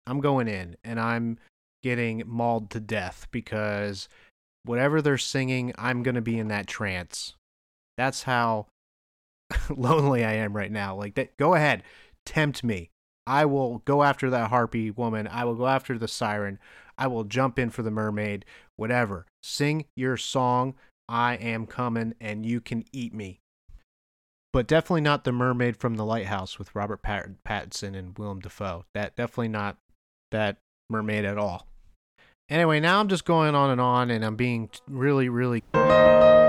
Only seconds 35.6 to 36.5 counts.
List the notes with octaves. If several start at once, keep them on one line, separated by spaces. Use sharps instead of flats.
D#3 A#3 C5
D#5
D#5
D#5